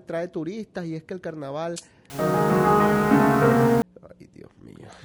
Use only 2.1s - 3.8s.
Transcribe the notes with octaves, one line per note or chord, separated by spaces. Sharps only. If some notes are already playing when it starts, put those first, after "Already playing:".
Already playing: C#3
D#3 F#3 D#4
G#3 G#4
D2 F#3 F#4
G#3 G#4
D2 G#3 G#4
C#3 A3 A4
C3 A#3 A#4